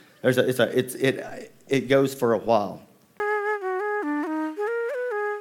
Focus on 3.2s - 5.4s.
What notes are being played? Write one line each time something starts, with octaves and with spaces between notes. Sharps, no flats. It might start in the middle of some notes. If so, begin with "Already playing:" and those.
Already playing: G#4
G#4
F#4
G#4
D4
F#4
D#4
G#4
A#4
D5
B4
G#4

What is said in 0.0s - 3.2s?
There's a, it's a, it's, it, it goes for a while.